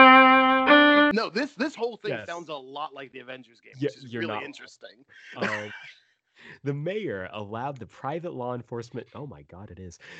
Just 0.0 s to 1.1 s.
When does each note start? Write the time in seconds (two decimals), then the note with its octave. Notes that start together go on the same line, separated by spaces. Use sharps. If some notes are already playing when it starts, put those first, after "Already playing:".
Already playing: C4
0.67 D4